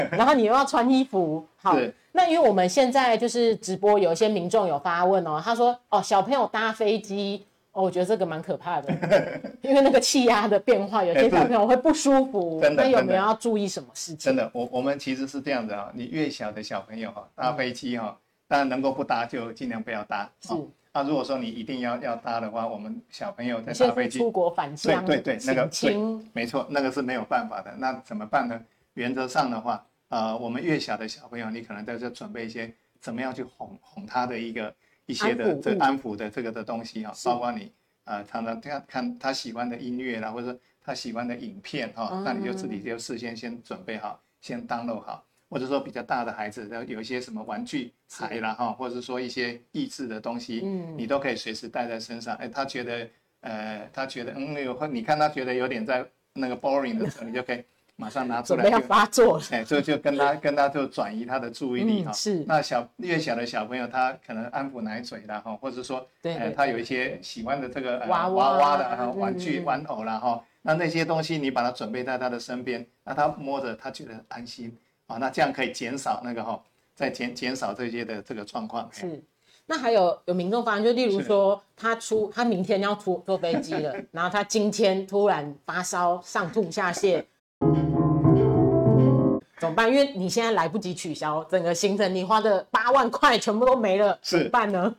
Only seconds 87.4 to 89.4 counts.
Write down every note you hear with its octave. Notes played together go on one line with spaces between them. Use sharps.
D#2 C#3 E3 G#4
D#2 C#3 E3
C2 C3 E3
A4
G#4
C2 C3 E3 F#4
E4
C2 C3 E3 A3
C4
C#4
C3 E3 D#4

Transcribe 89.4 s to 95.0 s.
怎么办？因为你现在来不及取消整个行程，你花的八万块全部都没了，怎么办呢？